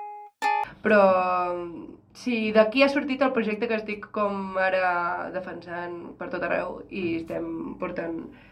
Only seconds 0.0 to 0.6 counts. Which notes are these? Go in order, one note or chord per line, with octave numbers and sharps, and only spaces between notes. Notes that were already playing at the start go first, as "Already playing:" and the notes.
Already playing: G#4
G#4 D5 A5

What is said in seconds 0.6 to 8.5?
Però sí, d'aquí ha sortit el projecte que estic com ara defensant per tot arreu i estem portant